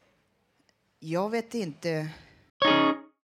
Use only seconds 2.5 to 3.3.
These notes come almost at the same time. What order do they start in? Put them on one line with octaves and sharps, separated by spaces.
C#5 D#4 G#4 C#4